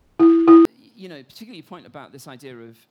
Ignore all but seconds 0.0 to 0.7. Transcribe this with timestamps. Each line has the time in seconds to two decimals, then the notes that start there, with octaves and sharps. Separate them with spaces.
0.20 E4
0.48 E4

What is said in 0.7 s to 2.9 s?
you know, particularly your point about this idea of